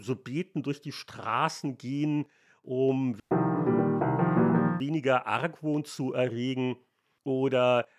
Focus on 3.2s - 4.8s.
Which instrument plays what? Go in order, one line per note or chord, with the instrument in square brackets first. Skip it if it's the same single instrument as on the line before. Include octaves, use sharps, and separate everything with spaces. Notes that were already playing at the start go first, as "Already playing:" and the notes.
[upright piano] C2 [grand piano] D#3 F3
[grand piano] D3 E3
[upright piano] A#2 G3
[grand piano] D#3
[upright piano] C2 [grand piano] D#3
[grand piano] D#3 F3
[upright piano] A#2 G3 [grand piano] E3 F#3
[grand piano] E3
D#3 F3